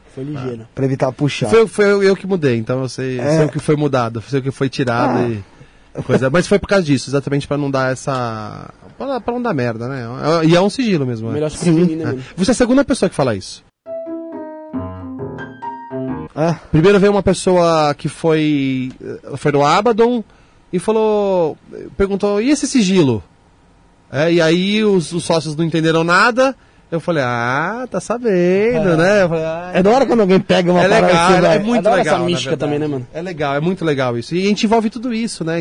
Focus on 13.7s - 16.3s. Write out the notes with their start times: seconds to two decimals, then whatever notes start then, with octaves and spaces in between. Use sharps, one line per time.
13.86 E5
14.06 E4
14.32 D#4
14.73 F#2
15.00 C4
15.19 D#1
15.38 G6
15.62 A#5
15.90 C3
16.08 D#2